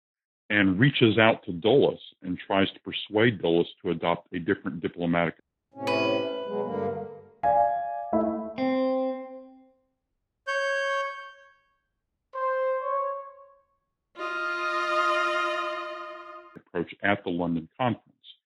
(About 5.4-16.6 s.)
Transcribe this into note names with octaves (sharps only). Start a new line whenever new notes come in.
A2 C3 C#4
B4
B2 F#3 G#3
G2 D3 A#3
D5 F5 G#5
A3 E4 E5
C4
C#5 G6
C5
C#5
F4 D#5